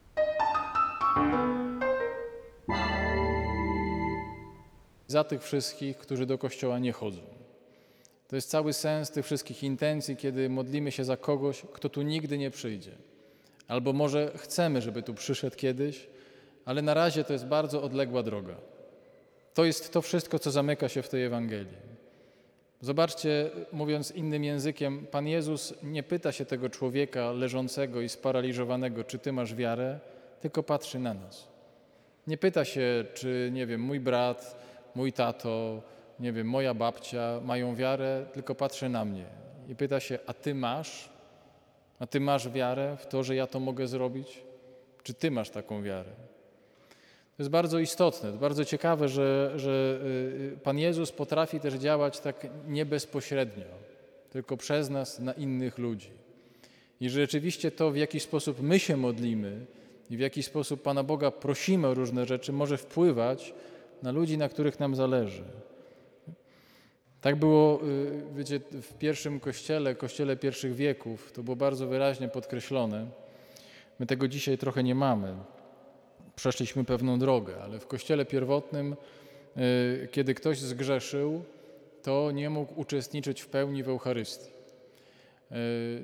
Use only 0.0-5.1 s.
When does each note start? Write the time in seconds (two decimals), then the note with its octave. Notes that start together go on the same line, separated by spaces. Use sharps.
0.17 D#5
0.40 A5
0.54 D#6
0.75 E6
1.01 C#6
1.16 D2
1.32 B3
1.81 C5
2.00 A#4
2.68 D#2 A2 G3 A5 B5 C7